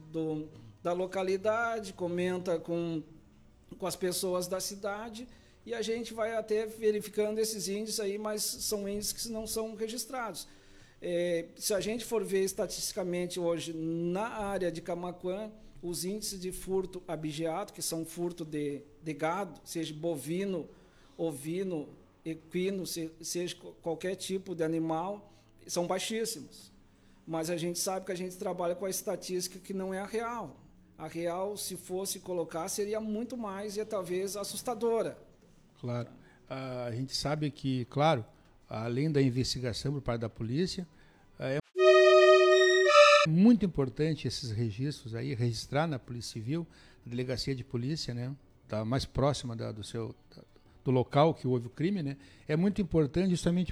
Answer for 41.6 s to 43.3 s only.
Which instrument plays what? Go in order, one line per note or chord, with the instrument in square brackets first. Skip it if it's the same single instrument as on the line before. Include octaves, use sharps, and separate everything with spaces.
[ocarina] F#4 [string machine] D#5
[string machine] A#6
D5 D#6 E6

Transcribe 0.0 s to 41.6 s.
do, da localidade, comenta com, com as pessoas da cidade e a gente vai até verificando esses índices aí, mas são índices que não são registrados. É, se a gente for ver estatisticamente hoje na área de Camacuã, os índices de furto abigeato, que são furto de, de gado, seja bovino, ovino, equino, seja qualquer tipo de animal, são baixíssimos. Mas a gente sabe que a gente trabalha com a estatística que não é a real. A real, se fosse colocar, seria muito mais e talvez assustadora. Claro. A gente sabe que, claro, além da investigação por parte da polícia, é